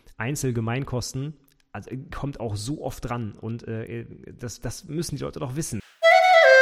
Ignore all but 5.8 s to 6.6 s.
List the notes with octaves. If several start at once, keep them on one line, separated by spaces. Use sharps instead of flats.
E5
F#5
F#5
E5
C5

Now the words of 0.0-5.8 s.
Einzelgemeinkosten, also kommt auch so oft dran und äh, das, das müssen die Leute doch wissen.